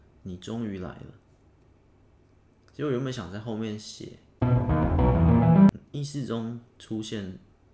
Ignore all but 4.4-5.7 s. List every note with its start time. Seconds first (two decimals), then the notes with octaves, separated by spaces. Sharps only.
4.42 B2
4.56 G#1
4.69 D#2
4.82 F1
4.98 B1
5.15 E2
5.28 A#2
5.42 E3
5.56 G3